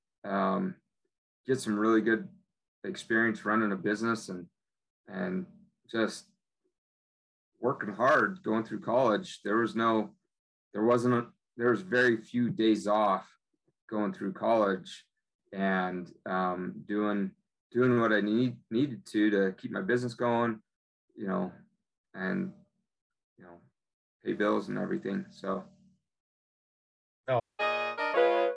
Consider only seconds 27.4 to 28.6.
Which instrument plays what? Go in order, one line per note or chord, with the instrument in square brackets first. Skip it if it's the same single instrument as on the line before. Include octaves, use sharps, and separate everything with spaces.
[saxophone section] A#2 G#4 D#5
D4 A#4 D#5
[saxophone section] G#3 F4 [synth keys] B4 C#5